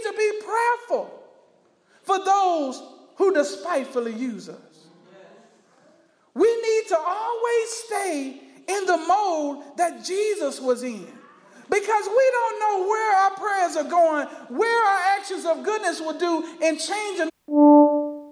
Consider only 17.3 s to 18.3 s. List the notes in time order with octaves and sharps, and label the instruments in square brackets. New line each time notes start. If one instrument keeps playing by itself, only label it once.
[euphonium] D4